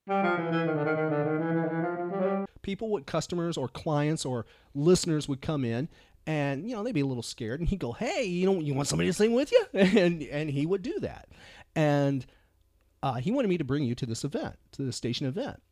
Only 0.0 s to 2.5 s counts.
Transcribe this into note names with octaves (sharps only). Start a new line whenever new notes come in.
G3
F3
E3
E3
D#3
D3
D#3
D#3
D3
D#3
E3
E3
D#3
E3
F3
F3
G3
F#3
G3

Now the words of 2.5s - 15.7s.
people would, customers or clients or listeners would come in and, you know, they'd be a little scared. And he'd go, Hey, you know, you want somebody to sing with you? And, and he would do that. And uh, he wanted me to bring you to this event, to the station event.